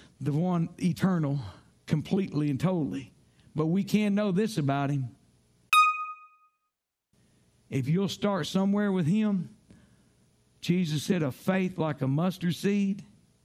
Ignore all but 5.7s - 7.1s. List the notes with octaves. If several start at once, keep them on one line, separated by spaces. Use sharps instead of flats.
D#6